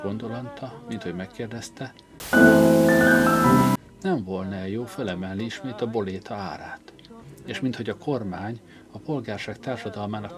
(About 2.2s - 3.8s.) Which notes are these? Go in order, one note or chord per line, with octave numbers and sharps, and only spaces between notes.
F#2 E3 A3 C4 E4 F#6
A6
F#6
G6
E6
C2 C3 G3 D4 B5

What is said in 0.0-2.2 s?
gondolata, mint hogy megkérdezte,